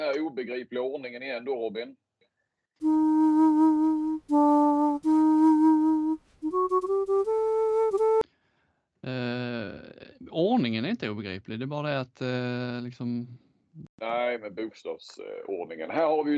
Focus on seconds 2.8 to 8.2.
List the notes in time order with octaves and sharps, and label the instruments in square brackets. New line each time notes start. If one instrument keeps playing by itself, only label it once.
[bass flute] D#4
D4
D#4
D#4
F#4
F#4
F#4
G4
G4
A4
G4
A4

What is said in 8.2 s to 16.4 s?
Eh, ordningen är inte obegriplig, det är bara det att eh, liksom, Nej, med bokstavsordningen. Här har vi ju